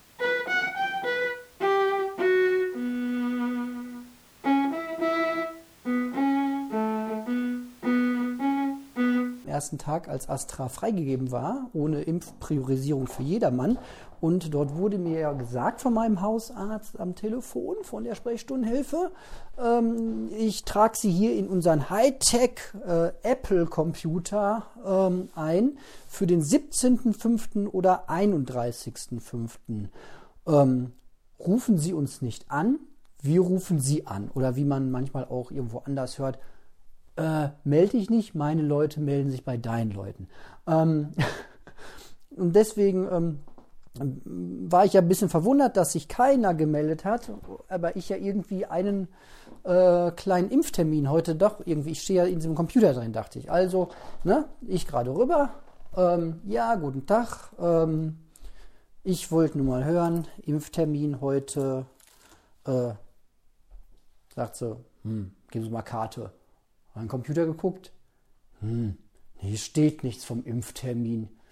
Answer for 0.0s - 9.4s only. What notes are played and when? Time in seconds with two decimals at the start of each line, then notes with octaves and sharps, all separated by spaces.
0.20 B4
0.48 F#5
0.77 G5
1.04 B4
1.61 G4
2.18 F#4
2.74 B3
4.44 C#4
4.73 E4
5.00 E4
5.85 B3
6.14 C#4
6.71 A3
7.27 B3
7.84 B3
8.40 C#4
8.97 B3